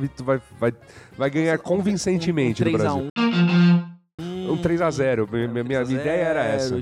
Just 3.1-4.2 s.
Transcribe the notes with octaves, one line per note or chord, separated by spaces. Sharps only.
A#3
F3
F3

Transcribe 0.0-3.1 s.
vai, vai, vai ganhar convincentemente um do 3 a Brasil.